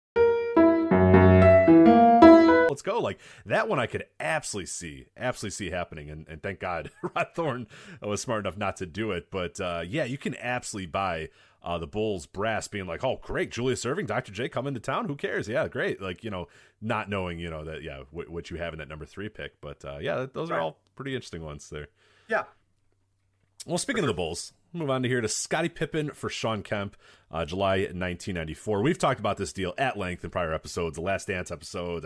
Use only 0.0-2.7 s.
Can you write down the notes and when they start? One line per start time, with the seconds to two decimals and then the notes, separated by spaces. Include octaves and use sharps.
0.16 A#4
0.56 E4
0.91 F#2
1.14 F#2
1.42 E5
1.68 E3
1.86 A#3
2.22 E4
2.48 B4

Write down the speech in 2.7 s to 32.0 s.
Let's go. Like that one I could absolutely see, absolutely see happening. And, and thank God Rod Thorn was smart enough not to do it. But, uh, yeah, you can absolutely buy, uh, the Bulls brass being like, oh, great, Julius Erving, Dr. J coming to town. Who cares? Yeah, great. Like, you know, not knowing, you know, that, yeah, w- what you have in that number three pick. But, uh, yeah, those are all pretty interesting ones there. Yeah. Well, speaking of the Bulls, move on to here to Scottie Pippen for Shawn Kemp, uh, July 1994. We've talked about this deal at length in prior episodes, the Last Dance episode.